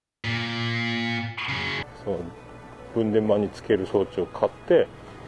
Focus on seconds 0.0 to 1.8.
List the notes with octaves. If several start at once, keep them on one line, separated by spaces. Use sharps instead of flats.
A#2
C#3 F#3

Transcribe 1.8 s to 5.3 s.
その分電盤につける装置を買って